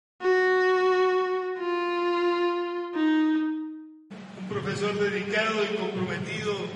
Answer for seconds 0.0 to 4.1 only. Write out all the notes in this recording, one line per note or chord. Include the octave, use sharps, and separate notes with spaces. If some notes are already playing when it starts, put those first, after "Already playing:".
F#4
F4
D#4